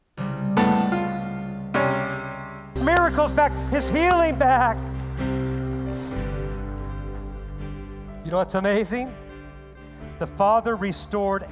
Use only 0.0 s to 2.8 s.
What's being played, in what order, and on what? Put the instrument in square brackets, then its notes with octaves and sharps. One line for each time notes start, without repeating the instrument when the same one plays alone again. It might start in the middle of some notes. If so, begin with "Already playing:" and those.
[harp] C2 C#3 G3
[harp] C#2 [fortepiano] A2 B3 A4
[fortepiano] F4
C3 G3 C#4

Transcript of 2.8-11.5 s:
miracles back, His healing back. You know what's amazing? The Father restored